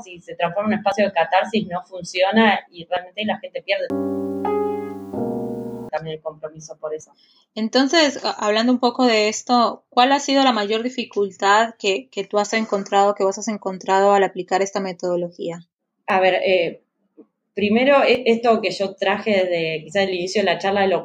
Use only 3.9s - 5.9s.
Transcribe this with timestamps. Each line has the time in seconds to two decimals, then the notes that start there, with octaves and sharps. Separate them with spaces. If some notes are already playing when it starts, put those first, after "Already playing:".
Already playing: G2 G3 C#4
4.45 G#4 G#5
5.13 C#2 B2 A#3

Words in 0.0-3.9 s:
Si se transforma en un espacio de catarsis no funciona y realmente la gente pierde